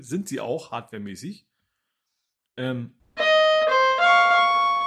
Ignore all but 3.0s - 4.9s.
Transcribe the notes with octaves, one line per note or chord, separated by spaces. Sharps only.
D#5
C5
F5 C#6
C#6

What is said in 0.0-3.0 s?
sind sie auch hardwaremäßig. Ähm,